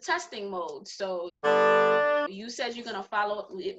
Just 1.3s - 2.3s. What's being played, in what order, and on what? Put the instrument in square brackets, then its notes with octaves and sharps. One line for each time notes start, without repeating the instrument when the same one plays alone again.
[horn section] D3 G3 B3 D4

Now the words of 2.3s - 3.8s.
you said you're gonna follow up with